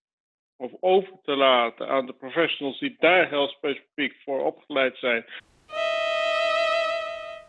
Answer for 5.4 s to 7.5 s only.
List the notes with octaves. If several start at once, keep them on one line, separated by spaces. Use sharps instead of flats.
D#5 E5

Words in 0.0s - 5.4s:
of over te laten aan de professionals die daar heel specifiek voor opgeleid zijn,